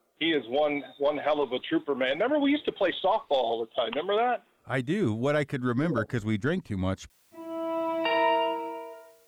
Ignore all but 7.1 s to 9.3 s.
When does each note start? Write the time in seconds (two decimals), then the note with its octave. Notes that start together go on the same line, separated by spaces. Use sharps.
7.34 E4
8.05 A#4 A#5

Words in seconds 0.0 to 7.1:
he is one one hell of a trooper, man. Remember, we used to play softball all the time. Remember that? I do. What I could remember because we drank too much.